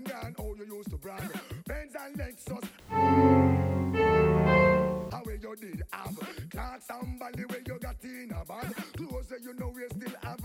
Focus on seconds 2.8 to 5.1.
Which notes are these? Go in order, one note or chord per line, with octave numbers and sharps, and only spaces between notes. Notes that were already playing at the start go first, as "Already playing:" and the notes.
F#2 C#3 F#3 C4 A4
D#2 D#3 F#3 A3 A4
C5